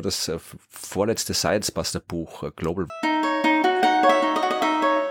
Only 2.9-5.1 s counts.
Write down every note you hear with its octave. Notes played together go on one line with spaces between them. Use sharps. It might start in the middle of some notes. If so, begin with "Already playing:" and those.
Already playing: E5
D#4
C#5
D#4
F#4
D#4 F#5
C#5
E5
D#4
D#5
F#4
D#5
D#4 E5
C#5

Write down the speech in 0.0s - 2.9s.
das äh, vorletzte Science Buster Buch äh, Global